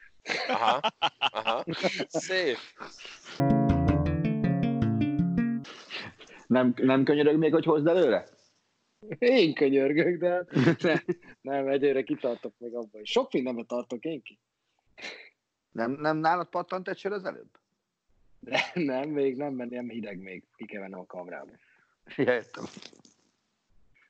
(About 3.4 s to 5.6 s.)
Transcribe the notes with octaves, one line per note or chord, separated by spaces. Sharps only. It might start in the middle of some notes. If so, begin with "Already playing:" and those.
Already playing: C#3 E3
A3
E2
E2 D3
E3
A3
C#3 F3
A#3
A2
D4
F3
A#3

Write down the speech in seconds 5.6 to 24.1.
Nem, nem könyörög még, hogy hozd előre? Én könyörgök, de nem, nem egyre kitartok még abban. Sok mindenben tartok én ki. Nem, nem nálad pattant egy sör az előbb? De nem, még nem, mert nem hideg még. Ki kell vennem a kamrába. Ja, értem.